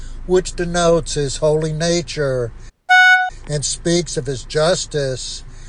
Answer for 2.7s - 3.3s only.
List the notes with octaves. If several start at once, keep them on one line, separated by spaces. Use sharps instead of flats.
F#5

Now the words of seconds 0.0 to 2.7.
which denotes his holy nature